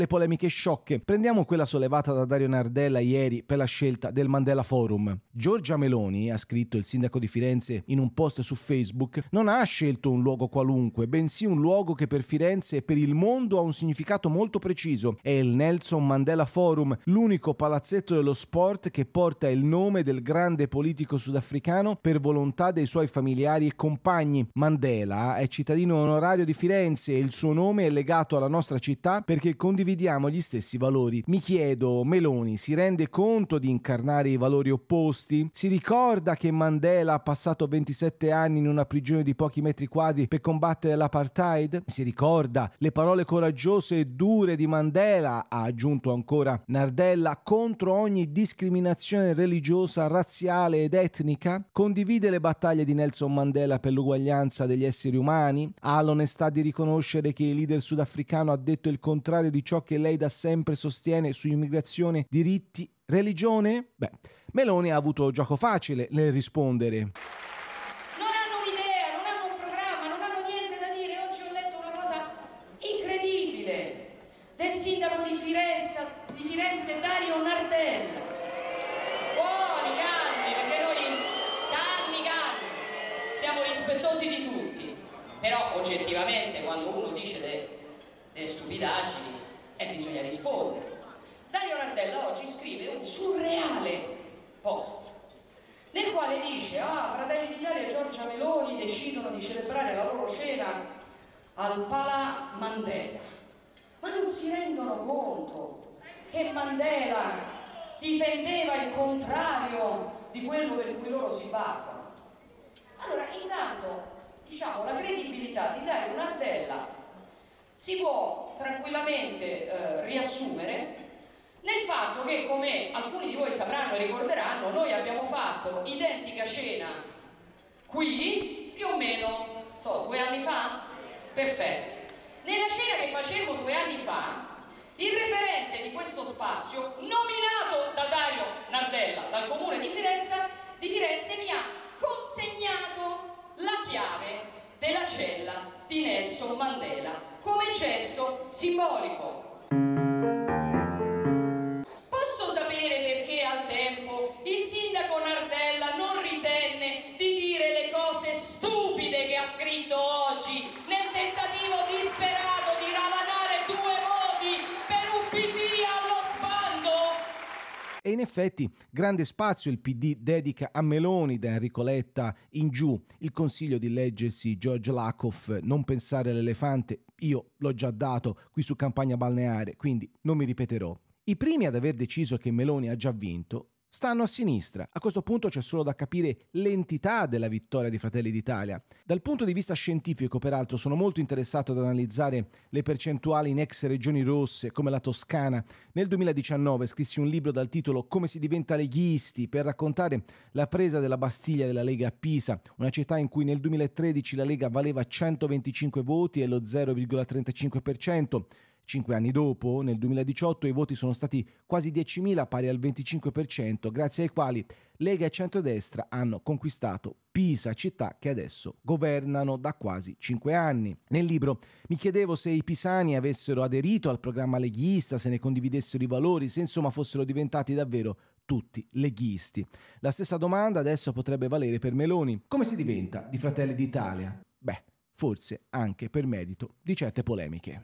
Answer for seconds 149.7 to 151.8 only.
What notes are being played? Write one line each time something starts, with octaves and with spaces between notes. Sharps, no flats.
C#3
C#3
A#3
D#2
F2
A3
C#3